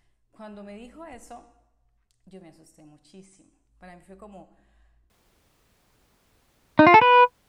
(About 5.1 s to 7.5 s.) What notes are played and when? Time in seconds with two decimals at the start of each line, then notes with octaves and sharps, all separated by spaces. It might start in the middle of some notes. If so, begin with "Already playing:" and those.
6.79 D#4
6.87 F4
6.94 A4
7.01 B4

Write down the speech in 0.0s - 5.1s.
Cuando me dijo eso, yo me asusté muchísimo. Para mí fue como,